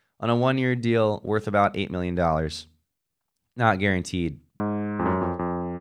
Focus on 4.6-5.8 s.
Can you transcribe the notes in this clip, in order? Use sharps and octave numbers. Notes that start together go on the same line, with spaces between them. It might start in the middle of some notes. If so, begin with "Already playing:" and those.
Already playing: G#2
F2
F#2
F2
F2